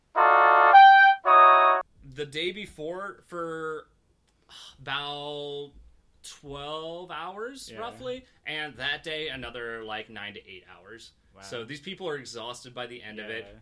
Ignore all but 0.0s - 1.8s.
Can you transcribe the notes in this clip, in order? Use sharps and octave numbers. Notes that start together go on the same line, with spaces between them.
D#4 F4 F#4 A4 D5
G5
D#4 E4 F#4 C#5 D#6